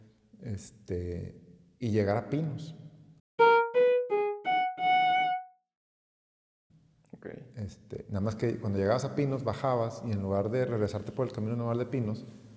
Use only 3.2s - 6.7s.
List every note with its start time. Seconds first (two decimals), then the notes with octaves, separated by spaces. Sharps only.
3.39 A#4
3.75 B4
4.10 G#4
4.45 F#5
4.80 F#5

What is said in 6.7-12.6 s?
Ok. Este, nada más que cuando llegabas a Pinos, bajabas y en lugar de regresarte por el camino normal de Pinos,